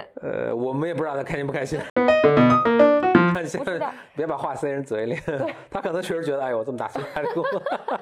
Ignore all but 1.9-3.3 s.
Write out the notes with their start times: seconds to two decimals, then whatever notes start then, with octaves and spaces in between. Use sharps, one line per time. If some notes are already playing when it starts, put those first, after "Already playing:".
1.96 B3
2.08 D#5
2.24 D3
2.37 B2
2.50 D#6
2.65 A#3
2.79 D4
3.03 F#4
3.15 F3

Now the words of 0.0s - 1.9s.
呃，我们也不知道他开心不开心。